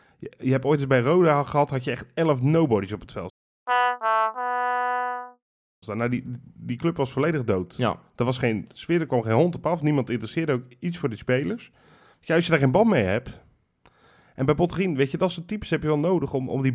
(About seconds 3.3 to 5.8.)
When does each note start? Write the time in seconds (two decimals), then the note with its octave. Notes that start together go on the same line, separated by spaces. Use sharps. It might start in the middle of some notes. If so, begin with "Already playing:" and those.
3.68 B3
4.02 A3
4.36 B3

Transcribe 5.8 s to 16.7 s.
staan. Nou, die, die club was volledig dood. Ja, Er was geen sfeer, er kwam geen hond op af. Niemand interesseerde ook iets voor die spelers. Ja, als je daar geen band mee hebt. En bij Botterien, weet je, dat soort types heb je wel nodig om, om die